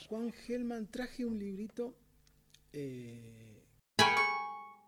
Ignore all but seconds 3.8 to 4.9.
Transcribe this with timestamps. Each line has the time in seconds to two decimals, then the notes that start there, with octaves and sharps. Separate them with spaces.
3.99 G#4 A#4 G5 G#5 B5 C#6
4.17 C#6